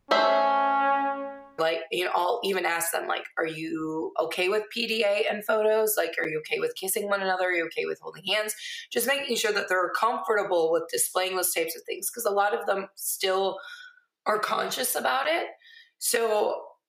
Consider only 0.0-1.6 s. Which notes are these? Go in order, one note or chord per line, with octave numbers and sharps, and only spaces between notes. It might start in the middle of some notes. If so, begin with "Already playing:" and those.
A3 C#4 C5 E5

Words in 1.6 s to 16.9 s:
like, you know, I'll even ask them like, "Are you okay with PDA and photos? Like, are you okay with kissing one another? Are you okay with holding hands?" Just making sure that they're comfortable with displaying those types of things because a lot of them still are conscious about it. So